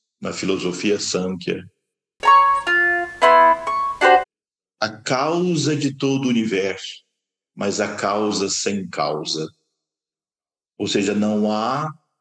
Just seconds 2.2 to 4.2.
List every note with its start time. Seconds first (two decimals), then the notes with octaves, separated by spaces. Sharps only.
2.23 C#5 A#5 C#6
2.67 F4
3.22 B3 E4 C6
3.67 C#6
4.01 D4 F#4 G4 C5